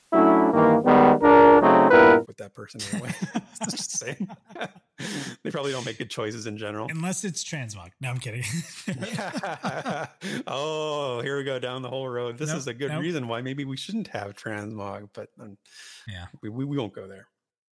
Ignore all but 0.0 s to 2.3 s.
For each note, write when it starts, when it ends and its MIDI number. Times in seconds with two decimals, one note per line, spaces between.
0.13 0.48 54
0.13 0.48 57
0.13 0.48 61
0.13 0.48 62
0.13 0.48 64
0.53 0.76 43
0.53 0.76 51
0.53 0.76 52
0.53 0.76 58
0.85 1.13 51
0.85 1.13 55
0.85 1.13 56
0.85 1.13 59
1.22 1.57 37
1.22 1.57 62
1.22 1.57 70
1.61 1.90 49
1.61 1.90 54
1.61 1.90 57
1.61 1.90 60
1.61 1.90 61
1.61 1.90 63
1.91 2.14 43
1.91 2.14 46
1.91 2.14 59
1.91 2.14 64
1.91 2.14 70
1.91 2.14 71